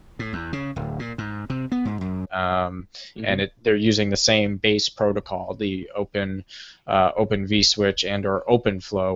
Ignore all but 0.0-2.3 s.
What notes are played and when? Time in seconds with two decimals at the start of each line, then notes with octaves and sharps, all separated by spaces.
0.19 A2
0.33 E2
0.53 C#3
0.76 D1
0.99 A#2
1.18 G#2
1.50 C3
1.72 B3
1.85 G#2
2.01 F#2